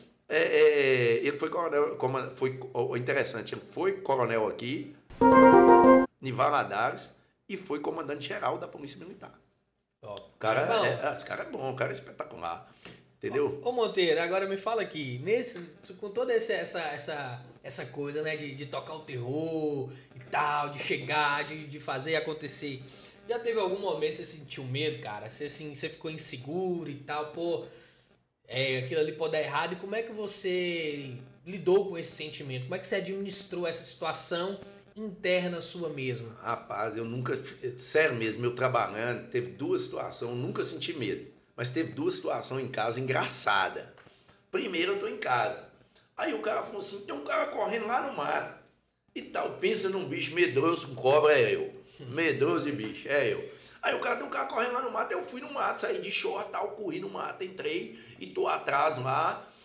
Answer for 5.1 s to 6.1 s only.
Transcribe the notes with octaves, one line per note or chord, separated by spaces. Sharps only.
C4 A#4
C4 C5
A#4
F4 G4
F4 A#4
C4 C5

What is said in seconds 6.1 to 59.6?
em Valadares, e foi comandante geral da Polícia Militar. Top. O cara, é, esse cara é bom, o cara é espetacular. Entendeu? Ô, Monteiro, agora me fala aqui, nesse, com toda essa, essa, essa, essa coisa, né, de, de tocar o terror e tal, de chegar, de, de fazer acontecer, já teve algum momento que você sentiu medo, cara? Você, assim, você ficou inseguro e tal, pô, é, aquilo ali pode dar errado, e como é que você lidou com esse sentimento? Como é que você administrou essa situação interna sua mesmo? Rapaz, eu nunca, sério mesmo, eu trabalhando, teve duas situações, eu nunca senti medo. Mas teve duas situações em casa engraçadas. Primeiro, eu tô em casa. Aí o cara falou assim: tem um cara correndo lá no mato. E tal, pensa num bicho medroso com cobra, é eu. Medroso de bicho, é eu. Aí o cara tem um cara correndo lá no mato, eu fui no mato, saí de short, tal, corri no mato, entrei e tô atrás lá